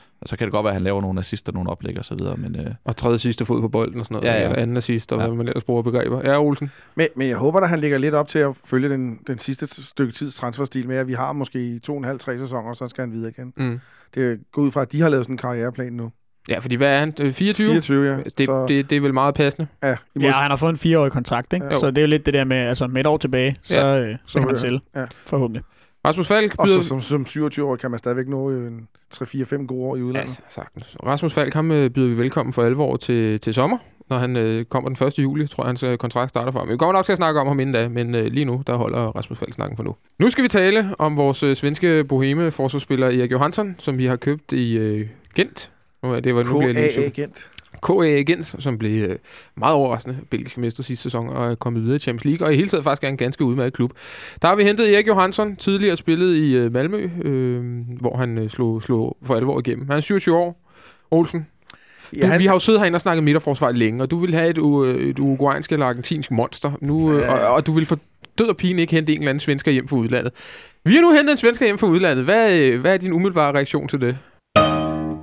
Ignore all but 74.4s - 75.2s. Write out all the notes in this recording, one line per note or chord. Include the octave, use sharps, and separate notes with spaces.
D#2 D#5